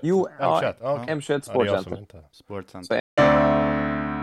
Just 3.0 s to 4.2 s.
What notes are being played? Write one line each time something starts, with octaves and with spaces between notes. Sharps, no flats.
D2 D3 A3 C4 D5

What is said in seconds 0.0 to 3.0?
Jo, ja, M21, ja, okej. M21 Ja, det är Sports jag som Center. inte... Sportcenter.